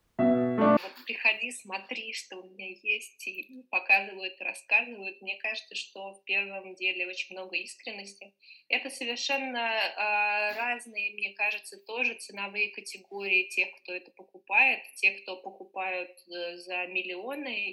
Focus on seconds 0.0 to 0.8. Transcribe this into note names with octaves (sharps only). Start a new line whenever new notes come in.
B2 E5
A3 D4